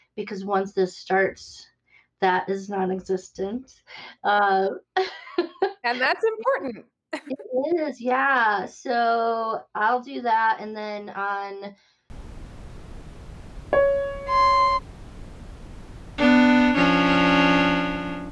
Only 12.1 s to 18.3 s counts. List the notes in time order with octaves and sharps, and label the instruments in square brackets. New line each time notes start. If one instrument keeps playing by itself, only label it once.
[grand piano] C#5
[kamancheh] C6
[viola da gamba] B3 D4
F3 C#4 D4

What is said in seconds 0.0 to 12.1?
because once this starts, that is non existent. Uh, and that's important. it is, yeah. So I'll do that. And then on